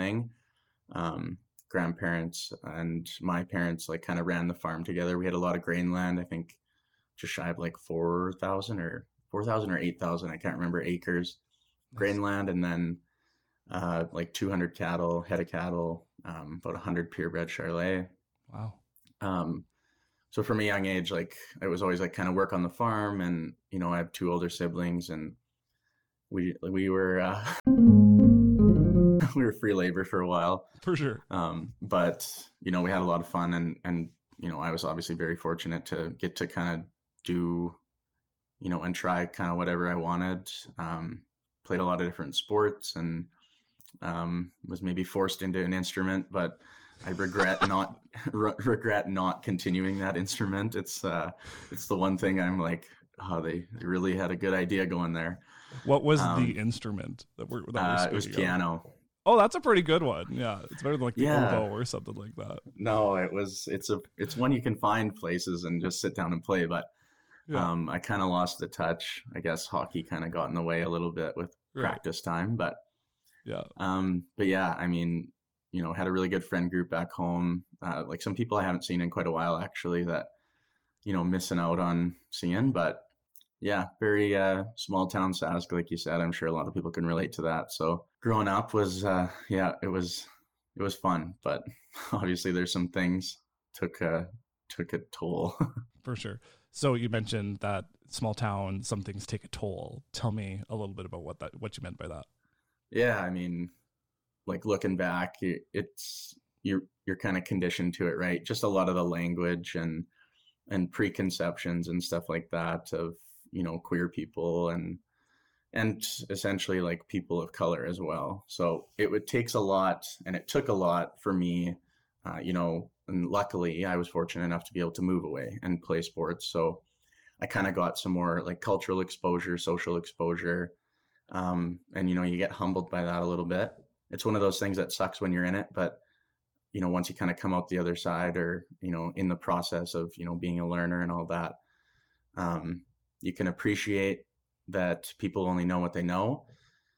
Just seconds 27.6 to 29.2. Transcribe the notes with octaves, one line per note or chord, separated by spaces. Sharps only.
C4
A#3
G#2 G#3
C4
G#1 A#3
G#1 G#3
F3
D#3
F3
F3